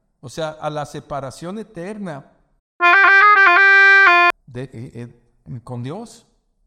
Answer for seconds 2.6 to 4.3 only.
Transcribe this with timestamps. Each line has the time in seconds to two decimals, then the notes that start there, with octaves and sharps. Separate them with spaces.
2.82 F4
2.94 G4
3.04 F4
3.08 G4
3.21 G#4
3.36 G4
3.47 F4
3.57 G4
4.07 F4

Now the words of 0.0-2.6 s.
o sea, a la separación eterna